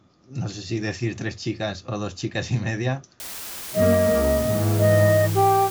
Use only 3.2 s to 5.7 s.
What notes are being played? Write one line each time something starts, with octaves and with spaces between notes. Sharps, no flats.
F#2 A#3 D#5
C#2
G#2 E3
D#5
G4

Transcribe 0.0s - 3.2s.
no sé si decir tres chicas o dos chicas y media,